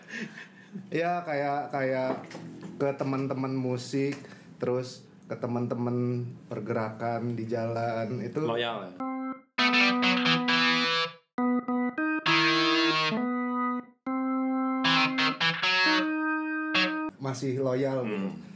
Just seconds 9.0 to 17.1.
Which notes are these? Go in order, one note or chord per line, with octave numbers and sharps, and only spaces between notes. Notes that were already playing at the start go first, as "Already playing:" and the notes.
Already playing: C4
A3 B3
A3
G3
F#3
E3
E3
B3
B3
D#4
D#3 E4
A3
B3
C4
E3
D#3
D#3
E3
F#3
D#4
F#3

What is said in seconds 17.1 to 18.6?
masih loyal gitu. Hmm.